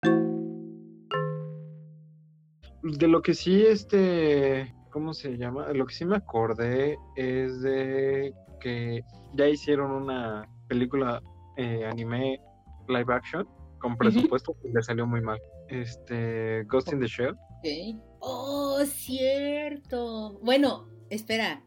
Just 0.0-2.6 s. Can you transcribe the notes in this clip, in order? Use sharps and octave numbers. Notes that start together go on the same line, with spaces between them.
E3 A3 E4 F#4 C5 C#6
D#3 G#4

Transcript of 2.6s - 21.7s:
De lo que sí, este, ¿cómo se llama? Lo que sí me acordé es de que ya hicieron una película eh, anime live action con presupuesto que le salió muy mal. Este, Ghost in the Shell. Oh, cierto. Bueno, espera,